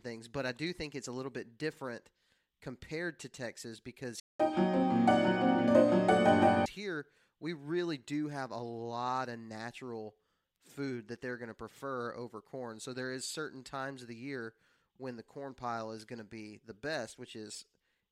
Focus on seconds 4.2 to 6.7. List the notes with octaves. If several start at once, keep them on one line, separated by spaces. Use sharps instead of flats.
D#4 D#5 G5
F#3
C4
A#2
D#4 D5 F#5
F#3
C4
A#2
D5
D4 C5 D#5
F#3
A3 D5 F#5
G2 D#5 G5
D4 D#5 G5